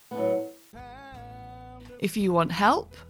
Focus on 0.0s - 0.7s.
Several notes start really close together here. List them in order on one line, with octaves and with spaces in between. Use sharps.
B3 A2 F#3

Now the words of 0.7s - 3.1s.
If you want help